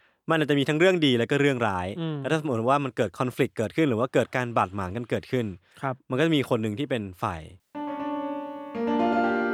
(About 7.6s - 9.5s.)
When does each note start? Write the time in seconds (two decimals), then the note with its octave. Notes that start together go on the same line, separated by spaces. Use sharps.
7.75 D4
7.87 C#4
8.00 D4
8.75 A#3
8.87 D4
8.99 F4
9.12 F4
9.24 G4